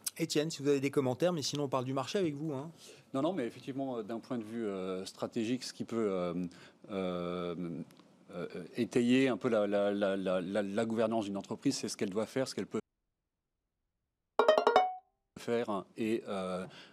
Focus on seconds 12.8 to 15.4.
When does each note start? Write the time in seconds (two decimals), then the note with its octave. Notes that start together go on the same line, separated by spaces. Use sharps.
14.39 A#4
14.48 D#5
14.58 F5
14.67 A#4
14.76 F#5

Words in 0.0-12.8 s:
Étienne, si vous avez des commentaires, mais sinon on parle du marché avec vous. Hein. Non, non, mais effectivement, euh, d'un point de vue euh, stratégique, ce qui peut euh, étayer un peu la, gouvernance d'une entreprise, c'est ce qu'elle doit faire, ce qu'elle peut